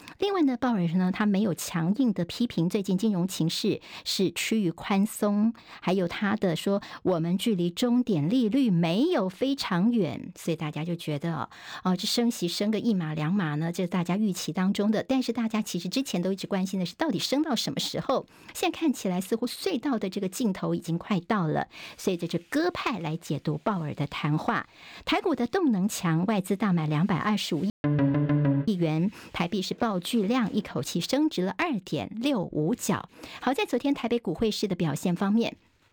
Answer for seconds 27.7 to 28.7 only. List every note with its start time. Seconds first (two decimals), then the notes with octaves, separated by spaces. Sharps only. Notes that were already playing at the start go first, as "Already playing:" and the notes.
27.84 D3
27.99 C#3
28.14 D3
28.29 D3
28.45 C#3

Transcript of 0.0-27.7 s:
另外呢，鲍尔呢，他没有强硬的批评最近金融情势是趋于宽松，还有他的说我们距离终点利率没有非常远，所以大家就觉得哦，这升息升个一码两码呢，这是大家预期当中的。但是大家其实之前都一直关心的是，到底升到什么时候？现在看起来似乎隧道的这个尽头已经快到了，所以这是鸽派来解读鲍尔的谈话。台股的动能强，外资大买两百二十五亿。